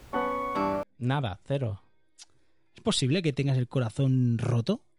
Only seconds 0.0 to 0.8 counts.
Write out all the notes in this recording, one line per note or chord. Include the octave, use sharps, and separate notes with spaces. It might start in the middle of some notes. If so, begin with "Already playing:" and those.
B3 C#4 F#5 A5 C#6
G2 E3 D4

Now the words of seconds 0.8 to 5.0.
Nada, cero. ¿Es posible que tengas el corazón roto?